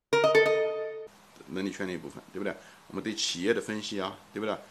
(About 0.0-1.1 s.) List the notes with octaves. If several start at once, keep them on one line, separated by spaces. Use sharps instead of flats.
A#4
D#5
A4
D#5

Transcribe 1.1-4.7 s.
能力圈的一部分，对不对？我们对企业的分析啊，对不对？